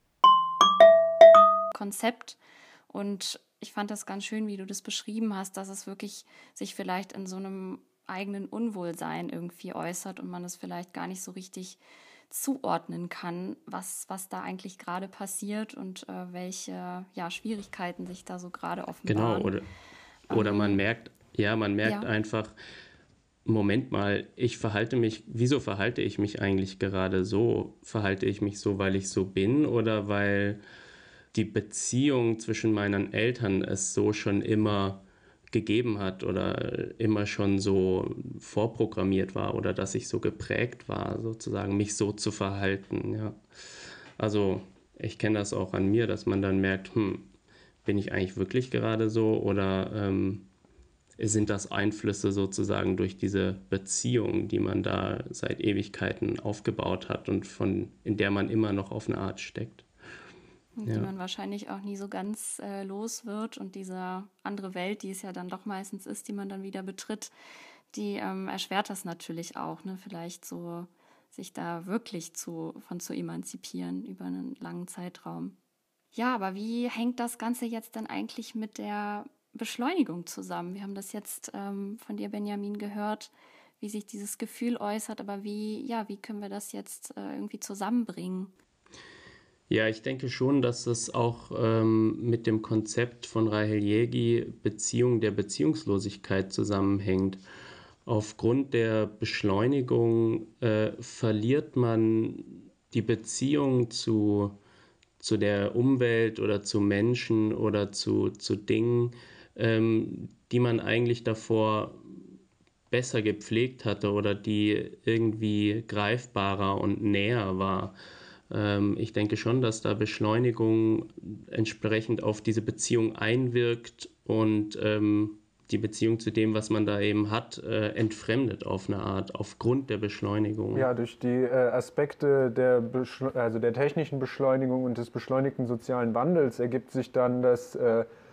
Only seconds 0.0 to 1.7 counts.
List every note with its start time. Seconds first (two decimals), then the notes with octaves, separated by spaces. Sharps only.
0.24 C6
0.61 D6
0.80 E5
1.21 E5
1.35 D#6